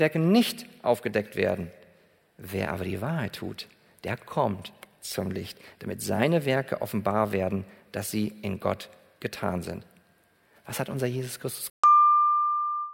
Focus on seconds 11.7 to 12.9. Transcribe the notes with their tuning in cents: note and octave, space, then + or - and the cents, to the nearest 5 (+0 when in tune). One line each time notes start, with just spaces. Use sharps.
D6 +30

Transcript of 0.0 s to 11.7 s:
Werke nicht aufgedeckt werden. Wer aber die Wahrheit tut, der kommt zum Licht, damit seine Werke offenbar werden, dass sie in Gott getan sind. Was hat unser Jesus Christus